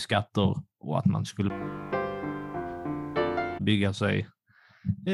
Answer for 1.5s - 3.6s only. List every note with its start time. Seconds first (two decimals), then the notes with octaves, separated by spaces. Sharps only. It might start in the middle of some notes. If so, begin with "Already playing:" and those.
Already playing: G2 F4
1.61 D3
1.92 G2 G4 C5
2.23 D3
2.54 F2
2.85 D3
3.16 F2 A4 D5
3.37 F5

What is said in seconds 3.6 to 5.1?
bygga sig eh,